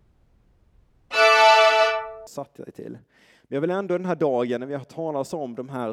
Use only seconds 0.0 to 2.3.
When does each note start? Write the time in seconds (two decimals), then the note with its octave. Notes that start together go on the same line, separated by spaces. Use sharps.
1.14 A4 E5 A5 D6 E6 F#6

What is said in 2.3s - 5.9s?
satt dig till. Men jag vill ändå den här dagen när vi har talat om de här